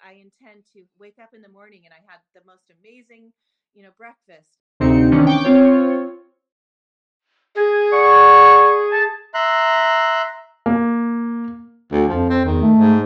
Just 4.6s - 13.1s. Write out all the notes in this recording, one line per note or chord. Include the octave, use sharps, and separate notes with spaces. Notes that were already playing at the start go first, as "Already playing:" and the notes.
D2 C3 C4 D#4 C#7
D#3 E3 C#4 D4
G5 C#6 D6 G6
C4 F4 C#5
G#4
D5 F#5 C#6
A5
E5 A#5 C6 F#6
A#3
D2
F2 F3
C4
E2 D#3
A3
G#2